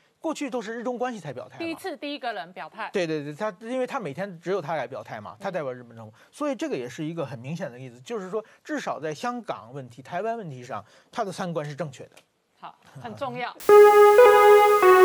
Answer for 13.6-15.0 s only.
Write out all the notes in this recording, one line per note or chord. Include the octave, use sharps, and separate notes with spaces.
G#4
B4
G#4
F#4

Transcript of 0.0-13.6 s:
过去都是日中关系才表态，第一次第一个人表态。对对对，他因为他每天只有他来表态嘛，他代表日本政府，所以这个也是一个很明显的例子，就是说至少在香港问题、台湾问题上，他的三观是正确的。好，很重要。